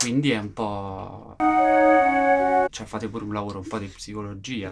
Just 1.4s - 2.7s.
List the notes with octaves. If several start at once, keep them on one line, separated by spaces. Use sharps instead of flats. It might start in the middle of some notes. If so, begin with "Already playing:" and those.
Already playing: D#4 F#5
C#5
C#4
F#4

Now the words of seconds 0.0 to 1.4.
Quindi è un po'.